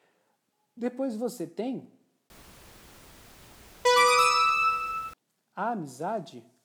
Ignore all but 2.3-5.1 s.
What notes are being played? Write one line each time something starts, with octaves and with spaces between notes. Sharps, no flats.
B4
D6
D#6
E6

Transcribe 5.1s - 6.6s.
a amizade